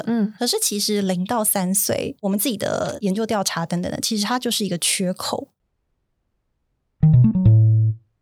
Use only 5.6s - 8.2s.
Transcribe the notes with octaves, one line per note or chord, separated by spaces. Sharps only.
D#3
B2
A3
F#3
A2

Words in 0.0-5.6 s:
嗯，可是其实零到三岁，我们自己的研究调查等等的，其实它就是一个缺口。